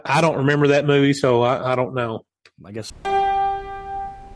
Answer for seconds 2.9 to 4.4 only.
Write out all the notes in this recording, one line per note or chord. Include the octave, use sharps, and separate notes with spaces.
G4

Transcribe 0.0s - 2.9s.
I don't remember that movie, so I, I don't know. I guess